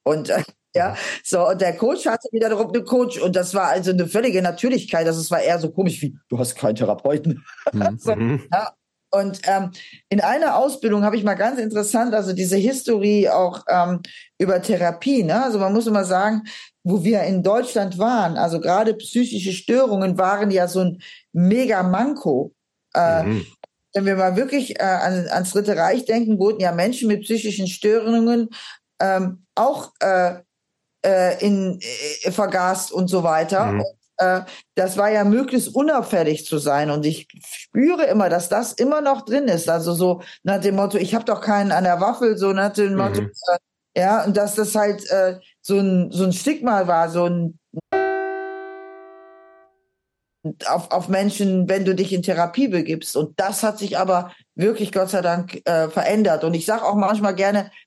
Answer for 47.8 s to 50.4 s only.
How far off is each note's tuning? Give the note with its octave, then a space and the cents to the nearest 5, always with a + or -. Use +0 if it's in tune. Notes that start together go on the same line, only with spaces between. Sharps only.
E4 +0 G4 -40 E5 +0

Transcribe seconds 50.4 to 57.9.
auf, auf Menschen, wenn du dich in Therapie begibst. Und das hat sich aber wirklich Gott sei Dank äh, verändert. Und ich sage auch manchmal gerne,